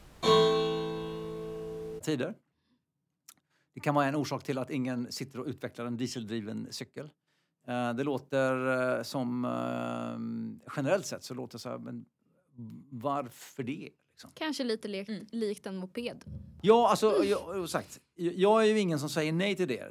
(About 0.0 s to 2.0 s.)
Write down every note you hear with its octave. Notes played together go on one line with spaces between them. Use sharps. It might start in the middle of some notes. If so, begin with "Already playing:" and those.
E3 A3 C4 E4